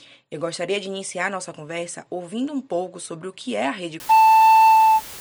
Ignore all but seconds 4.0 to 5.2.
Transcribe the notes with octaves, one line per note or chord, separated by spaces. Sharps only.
A5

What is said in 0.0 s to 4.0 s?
Eu gostaria de iniciar nossa conversa ouvindo um pouco sobre o que é a Rede